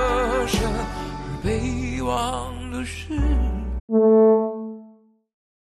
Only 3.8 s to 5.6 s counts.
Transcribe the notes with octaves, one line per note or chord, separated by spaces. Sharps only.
A3